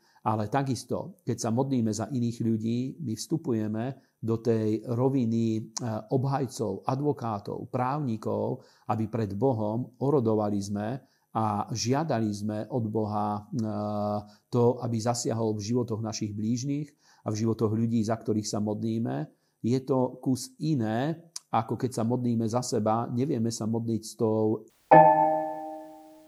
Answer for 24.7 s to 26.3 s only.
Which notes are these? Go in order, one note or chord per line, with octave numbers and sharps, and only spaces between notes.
D#4 D#5 G5 A5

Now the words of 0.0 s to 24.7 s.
ale takisto, keď sa modlíme za iných ľudí, my vstupujeme do tej roviny e, obhajcov, advokátov, právnikov, aby pred Bohom orodovali sme a žiadali sme od Boha e, to, aby zasiahol v životoch našich blížnych a v životoch ľudí, za ktorých sa modlíme. Je to kus iné, ako keď sa modlíme za seba, nevieme sa modliť s tou